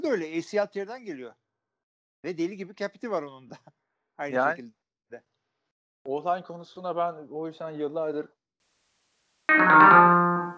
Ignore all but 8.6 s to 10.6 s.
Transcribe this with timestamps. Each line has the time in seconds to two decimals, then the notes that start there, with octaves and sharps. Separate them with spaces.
9.49 D#4
9.59 F#3
9.70 D#3
9.80 G3
9.91 F3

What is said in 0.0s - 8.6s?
da öyle. ACL terden geliyor. Ve deli gibi cap hit'i var onun da. Aynı Yani- şekilde. O line konusuna ben o yüzden yıllardır